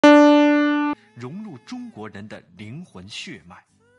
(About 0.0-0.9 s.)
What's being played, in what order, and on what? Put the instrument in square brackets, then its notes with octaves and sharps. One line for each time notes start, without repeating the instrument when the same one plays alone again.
[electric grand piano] D4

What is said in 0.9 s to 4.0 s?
融入中国人的灵魂血脉，